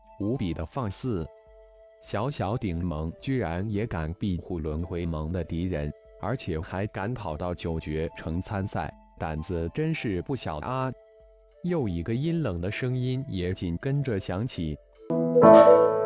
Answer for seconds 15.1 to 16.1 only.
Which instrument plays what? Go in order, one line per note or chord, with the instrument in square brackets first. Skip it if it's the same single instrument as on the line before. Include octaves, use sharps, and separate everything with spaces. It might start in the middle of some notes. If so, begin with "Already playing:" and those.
Already playing: [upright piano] E3 B3
[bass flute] B4
[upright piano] A2 A3 E4 A4 [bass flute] D5
[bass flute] B4